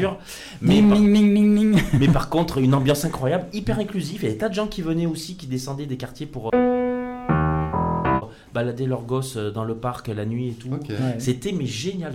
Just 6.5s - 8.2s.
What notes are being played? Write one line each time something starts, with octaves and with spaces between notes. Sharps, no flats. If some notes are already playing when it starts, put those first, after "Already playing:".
B3
D#2
E1
C2